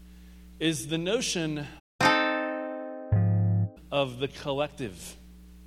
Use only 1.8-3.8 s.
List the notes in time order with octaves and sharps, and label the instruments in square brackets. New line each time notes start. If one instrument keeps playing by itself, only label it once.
[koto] C4 D#4 A4
[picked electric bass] G#2 F3